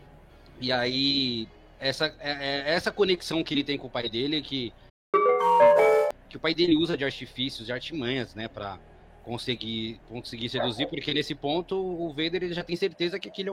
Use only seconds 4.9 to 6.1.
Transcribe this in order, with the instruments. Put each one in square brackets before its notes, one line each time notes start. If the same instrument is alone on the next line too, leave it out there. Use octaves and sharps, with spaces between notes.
[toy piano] G#4 E6
B4 F#5
[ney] A#5 [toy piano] C#6
[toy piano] D5 C6
[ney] A4 [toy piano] C5 E5 G#5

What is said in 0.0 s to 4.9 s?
E aí, essa, é, é, essa conexão que ele tem com o pai dele, que,